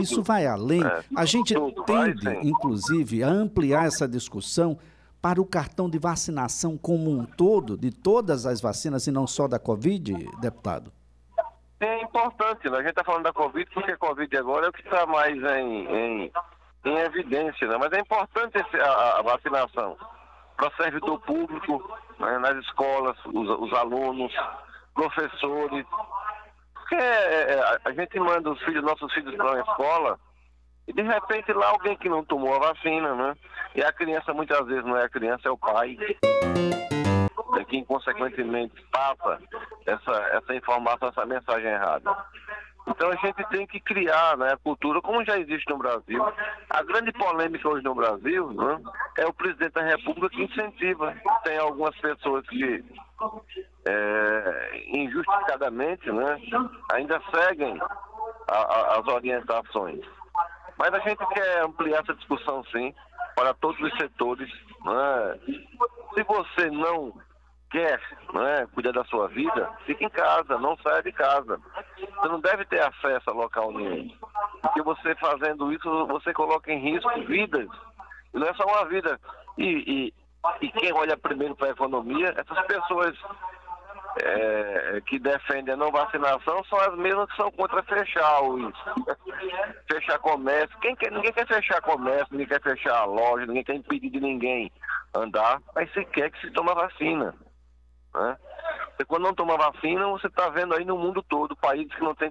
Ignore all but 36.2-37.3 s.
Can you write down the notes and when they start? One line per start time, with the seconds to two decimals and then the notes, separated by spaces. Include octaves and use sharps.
36.23 C#5
36.42 F2
36.55 F3
36.72 F5
36.91 D3
37.04 G2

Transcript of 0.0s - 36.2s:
Isso vai além. É. A gente tende, inclusive, a ampliar essa discussão para o cartão de vacinação como um todo, de todas as vacinas e não só da Covid, deputado? É importante, né? a gente está falando da Covid porque a Covid agora é o que está mais em, em, em, evidência, né? mas é importante esse, a, a, vacinação para o servidor público, né? nas escolas, os, os, alunos, professores, porque é, é a gente manda os filhos, nossos filhos para uma escola E de repente lá alguém que não tomou a vacina, né? E a criança muitas vezes não é a criança, é o pai,